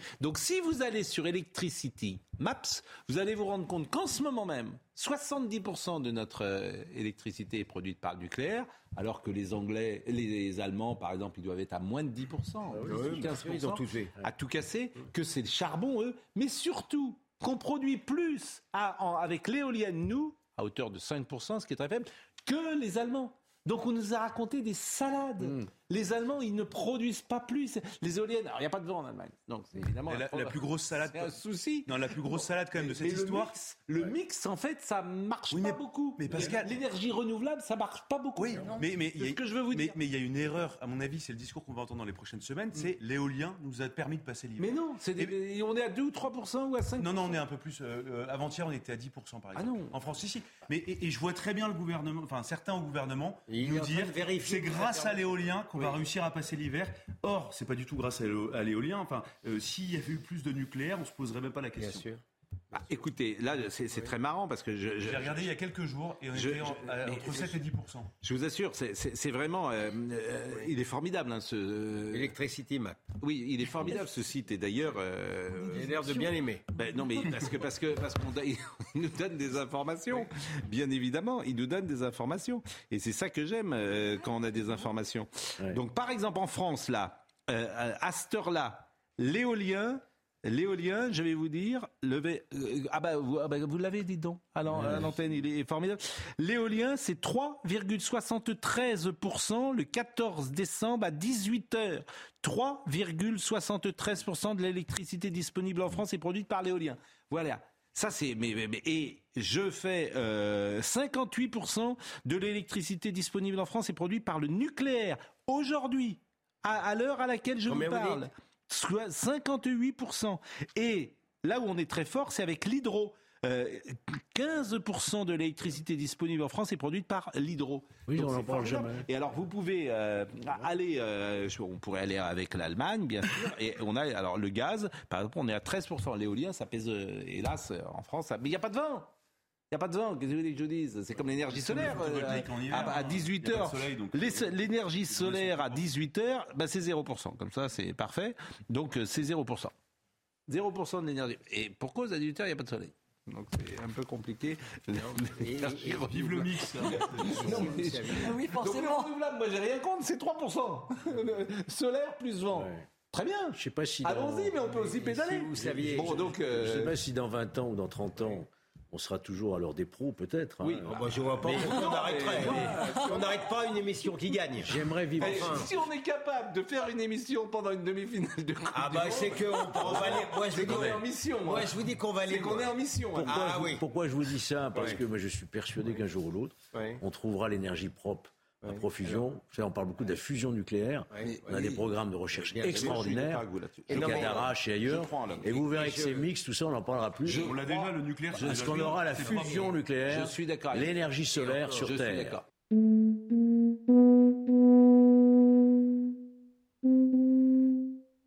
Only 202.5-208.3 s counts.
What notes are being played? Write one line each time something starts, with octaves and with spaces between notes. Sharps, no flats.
A3
A#3
B3
B3
C4
C4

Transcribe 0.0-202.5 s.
Donc si vous allez sur Electricity Maps, vous allez vous rendre compte qu'en ce moment même, 70% de notre euh, électricité est produite par le nucléaire, alors que les Anglais, les Allemands, par exemple, ils doivent être à moins de 10%, 15%, ils ont tout fait. à tout casser, que c'est le charbon, eux, mais surtout qu'on produit plus avec l'éolienne, nous, à hauteur de 5%, ce qui est très faible, que les Allemands. Donc on nous a raconté des salades. Hmm. Les Allemands, ils ne produisent pas plus. Les éoliennes, alors il n'y a pas de vent en Allemagne. Donc c'est évidemment la, plus grosse salade. un souci. Non, la plus grosse salade quand même de cette histoire. Le mix, en fait, ça marche pas beaucoup. Mais que l'énergie renouvelable, ça marche pas beaucoup. Oui, mais mais ce que je veux vous dire. Mais il y a une erreur, à mon avis, c'est le discours qu'on va entendre dans les prochaines semaines. C'est mm. l'éolien nous a permis de passer l'hiver. Mais non, on est à 2 ou 3 ou à 5 Non, non, on est un peu plus. Euh, euh, avant-hier, on était à 10 par exemple. Ah non. En France, ici. Mais et, je vois très bien le gouvernement, enfin certains au gouvernement, nous dire c'est grâce à l'éolien qu'on va réussir à passer l'hiver. Or, c'est pas du tout grâce à l'éolien. Enfin, euh, s'il y avait eu plus de nucléaire, on se poserait même pas la question. Bien sûr. Bah, écoutez, là, c'est très marrant parce que je. J'ai regardé il y a quelques jours et on était entre 7 et 10 Je vous assure, c'est vraiment. Euh, euh, il est formidable, hein, ce. Electricity Map. Oui, il est formidable ce site et d'ailleurs. il a l'air de bien l'aimer. Ben, non, mais parce que parce que parce qu'on nous donne des informations. Bien évidemment, il nous donne des informations et c'est ça que j'aime quand on a des informations. Donc, par exemple, en France, là, à cette heure-là, l'éolien L'éolien, je vais vous dire, le euh, ah, bah, vous, ah bah, vous l'avez dit donc à l'antenne, il est formidable. L'éolien, c'est 3,73% le 14 décembre à 18h. 3,73% de l'électricité disponible en France est produite par l'éolien. Voilà. Ça c'est mais, mais, et je fais euh, 58% de l'électricité disponible en France est produite par le nucléaire aujourd'hui à, l'heure à laquelle je vous parle. 58%. Et là où on est très fort, c'est avec l'hydro. 15% euh, de l'électricité disponible en France est produite par l'hydro. Oui, on n'en parle jamais. Et alors, vous pouvez euh, aller, euh, on pourrait aller avec l'Allemagne, bien sûr, et on a, alors le gaz, par exemple, on est à 13%. L'éolien, ça pèse, hélas, en France, mais il n'y a pas de vent. Il n'y a pas de vent, qu'est-ce que vous voulez que je dise C'est comme l'énergie solaire. à, 18h, l'énergie solaire à 18h, bah, c'est 0%. Comme ça, c'est parfait. Donc, c'est 0%. 0% de l'énergie. Et pour cause, à 18h, il n'y a pas de soleil. Donc c'est un peu compliqué. Vive le mix. oui, forcément. Donc, moi j'ai rien contre, c'est 3%. Solaire plus vent. Très bien. Je sais pas si. Allons-y, mais on peut aussi pédaler. vous saviez. Bon, donc, je sais pas si dans 20 ans ou dans 30 ans, on sera toujours à l'heure des pros, peut-être. Oui, hein. moi je vois pas on arrêterait. On n'arrête pas une émission qui gagne. J'aimerais vivre. Eh, Si on est capable de faire une émission pendant une demi-finale de Coupe Ah du bah Monde, c'est que on, on va aller. Moi je vous dis qu'on est en mission. moi. Moi je vous dis qu'on va aller. C'est qu'on est en mission. hein. Pourquoi, Ah je, oui. pourquoi je vous dis ça? Parce que moi, je suis persuadé qu'un jour ou l'autre, Oui. on trouvera l'énergie propre à profusion. Vous savez, on parle beaucoup de la fusion nucléaire. Oui. On a des programmes de recherche extraordinaires. Je suis vous là-dessus. Et ailleurs. Je. Et vous verrez que je- c'est mix, tout ça, on n'en parlera plus. On l'a déjà, le nucléaire. Parce qu'on aura la fusion nucléaire, Je suis l'énergie solaire Je sur suis Terre.